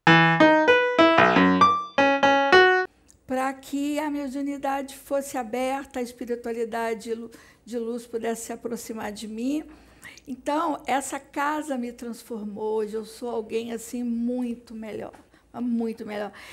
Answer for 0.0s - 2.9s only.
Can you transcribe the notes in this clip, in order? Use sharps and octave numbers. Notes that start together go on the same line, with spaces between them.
E3
D#4
B4
E4
B1
F#2
D6
C#4
C#4
F#4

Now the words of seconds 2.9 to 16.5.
para que a mediunidade fosse aberta, a espiritualidade de luz pudesse se aproximar de mim. Então, essa casa me transformou. Hoje eu sou alguém assim muito melhor, muito melhor.